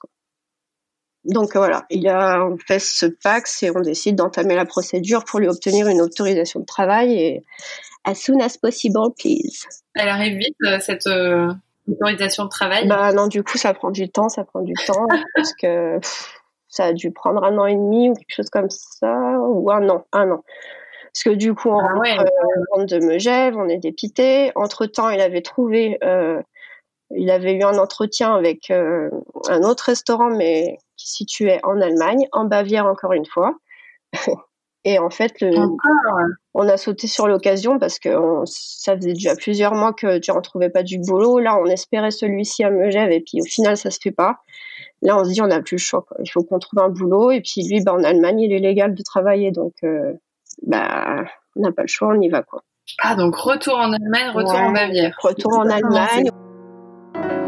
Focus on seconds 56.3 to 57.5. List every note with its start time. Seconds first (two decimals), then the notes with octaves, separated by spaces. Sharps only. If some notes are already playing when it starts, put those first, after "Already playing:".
Already playing: A#2 F#3
57.15 G#2 D#3 F#3 E4
57.23 F#4
57.29 C#4 E4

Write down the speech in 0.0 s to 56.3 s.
Quoi. Donc voilà, il a, on fait ce PAX et on décide d'entamer la procédure pour lui obtenir une autorisation de travail et as soon as possible, please. Elle arrive vite euh, cette euh, autorisation de travail Bah non, du coup ça prend du temps, ça prend du temps parce que ça a dû prendre un an et demi ou quelque chose comme ça ou un an, un an. Parce que du coup on ah rentre, euh, de Megève, on est dépité. Entre temps, il avait trouvé, il avait eu un entretien avec un autre restaurant, mais situait en Allemagne, en Bavière encore une fois. Et en fait, le, on a sauté sur l'occasion parce que ça faisait déjà plusieurs mois que tu en trouvais pas du boulot. Là, on espérait celui-ci à Megève et puis au final, ça se fait pas. Là, on se dit, on n'a plus le choix. Il faut qu'on trouve un boulot. Et puis lui, bah, en Allemagne, il est légal de travailler, donc euh, bah, on n'a pas le choix, on y va quoi. Ah, donc retour en Allemagne, retour en Bavière. Retour en Allemagne.